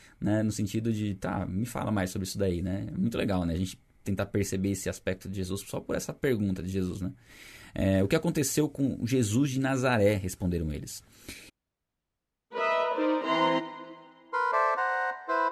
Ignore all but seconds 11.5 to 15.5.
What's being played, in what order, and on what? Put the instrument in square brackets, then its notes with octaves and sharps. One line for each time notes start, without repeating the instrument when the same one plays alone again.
[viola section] A#4 B4 D#5 E5
D#4 A#4 C5 D5
E3 C4 A#5 C6
[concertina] A#4 B4 C6
A4 C5 D5 E5
C5 F#5 A#5
E4 B4 C5